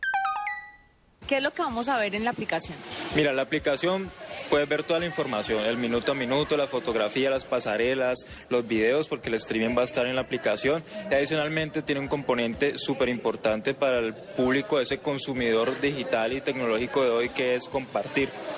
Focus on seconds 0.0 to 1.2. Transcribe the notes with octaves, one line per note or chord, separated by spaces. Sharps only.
G6
G5
D#6
G#5
B6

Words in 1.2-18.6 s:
¿Qué es lo que vamos a ver en la aplicación? Mira, la aplicación puedes ver toda la información, el minuto a minuto, la fotografía, las pasarelas, los videos, porque el streaming va a estar en la aplicación. Y adicionalmente tiene un componente súper importante para el público, ese consumidor digital y tecnológico de hoy, que es compartir.